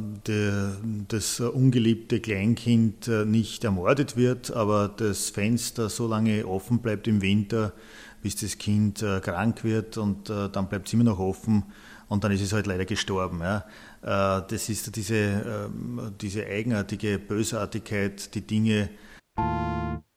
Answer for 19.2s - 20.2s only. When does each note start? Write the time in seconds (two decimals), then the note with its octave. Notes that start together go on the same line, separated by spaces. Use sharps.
19.38 D#2 A2 F4 A5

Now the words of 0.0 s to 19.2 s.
de, das ungeliebte Kleinkind äh, nicht ermordet wird, aber das Fenster so lange offen bleibt im Winter, bis das Kind äh, krank wird und äh, dann bleibt es immer noch offen und dann ist es halt leider gestorben. Ja. Äh, das ist diese, ähm, diese eigenartige Bösartigkeit, die Dinge